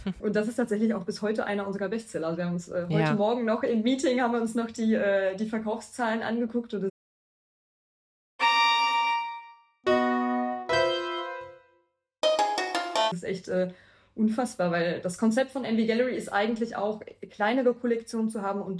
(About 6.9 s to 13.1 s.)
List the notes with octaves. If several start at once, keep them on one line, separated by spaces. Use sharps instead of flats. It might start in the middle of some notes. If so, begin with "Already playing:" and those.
A#5 D6
B3 F#4 D#5
F4 B4 C5 E5 G6
D#5
G#4
F#4
F4
A3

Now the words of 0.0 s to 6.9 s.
Und das ist tatsächlich auch bis heute einer unserer Bestseller. Also wir haben uns äh, heute ja. Morgen noch im Meeting haben wir uns noch die, äh, die Verkaufszahlen angeguckt und das